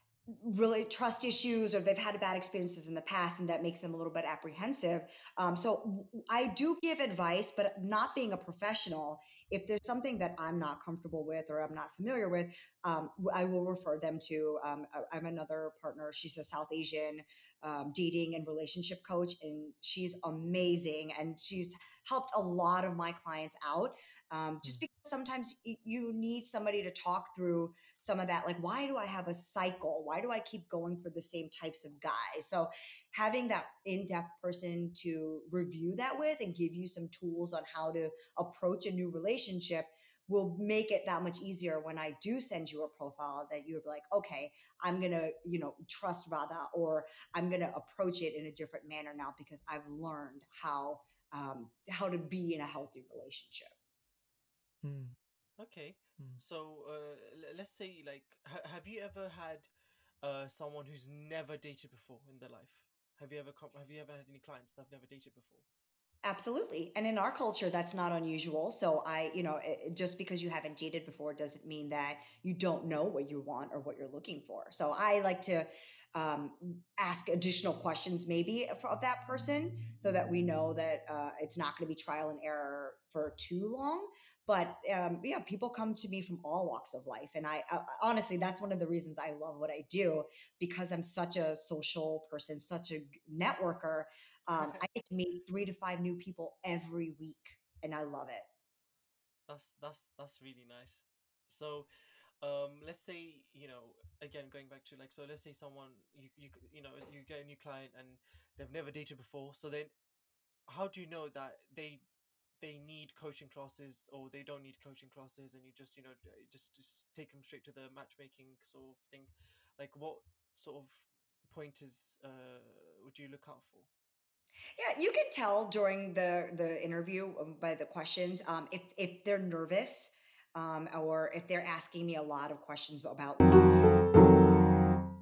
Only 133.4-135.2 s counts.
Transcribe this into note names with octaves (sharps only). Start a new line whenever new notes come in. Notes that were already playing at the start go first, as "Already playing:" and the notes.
Already playing: F2 D#3 F#3
F#4
A4
F2 D#3 F#3 A4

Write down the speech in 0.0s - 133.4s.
really trust issues or they've had bad experiences in the past and that makes them a little bit apprehensive. Um, so i do give advice but not being a professional if there's something that i'm not comfortable with or i'm not familiar with um, I will refer them to. Um, I have another partner. She's a South Asian um, dating and relationship coach, and she's amazing. And she's helped a lot of my clients out. Um, just mm. because sometimes you need somebody to talk through some of that. Like, why do I have a cycle? Why do I keep going for the same types of guys? So, having that in depth person to review that with and give you some tools on how to approach a new relationship will make it that much easier when I do send you a profile that you're like, okay, I'm gonna, you know, trust Radha or I'm gonna approach it in a different manner now because I've learned how um, how to be in a healthy relationship. Mm. Okay, mm. so uh, let's say like, ha- have you ever had uh, someone who's never dated before in their life? Have you ever com- have you ever had any clients that have never dated before? Absolutely. And in our culture, that's not unusual. So I, you know, it, just because you haven't dated before doesn't mean that you don't know what you want or what you're looking for. So I like to um, ask additional questions maybe of that person so that we know that uh, it's not going to be trial and error for too long. But um, yeah people come to me from all walks of life. And I, I honestly that's one of the reasons i love what i do because i'm such a social person such a networker. Um, i get to meet three to five new people every week and i love it. That's that's that's really nice. So um let's say you know again going back to like so let's say someone you you you know you get a new client and they've never dated before so then how do you know that they they need coaching classes or they don't need coaching classes and you just you know just just take them straight to the matchmaking sort of thing? Like what sort of pointers uh would you look out for? Yeah, you can tell during the the interview um, by the questions um, if if they're nervous um, or if they're asking me a lot of questions about